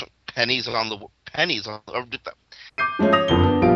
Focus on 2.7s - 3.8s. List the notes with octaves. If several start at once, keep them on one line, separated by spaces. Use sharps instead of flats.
D6 G6 C7 D#7
F3 G#3 A3 C#4
C#5 D#6 A#6 F7
F#1 F2 D3 G7
B3 D4
A#1 F3 G3 B3 F4 D7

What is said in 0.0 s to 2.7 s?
pennies on the pennies on or